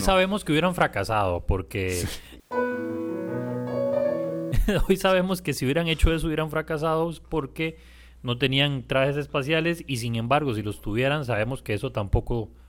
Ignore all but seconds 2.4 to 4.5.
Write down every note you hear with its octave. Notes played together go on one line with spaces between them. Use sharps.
B3 B4
A2
A2
F#3
B2
B2
B2 C#5
B2
D5
E3 C#5
E3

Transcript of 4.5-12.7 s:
hoy sabemos que si hubieran hecho eso hubieran fracasado porque no tenían trajes espaciales y sin embargo si los tuvieran sabemos que eso tampoco